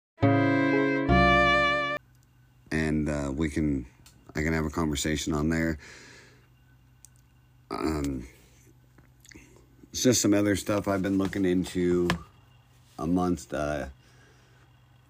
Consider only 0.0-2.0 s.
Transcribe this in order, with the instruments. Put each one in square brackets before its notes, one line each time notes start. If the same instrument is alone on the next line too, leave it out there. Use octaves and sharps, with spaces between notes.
[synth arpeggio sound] A2 [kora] C#3 [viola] E4 C5
[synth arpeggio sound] G#4
[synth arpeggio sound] C2 C3 F#3 [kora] F4 [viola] D5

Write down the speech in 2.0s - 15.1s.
And uh, we can, I can have a conversation on there. Um, it's just some other stuff I've been looking into amongst uh,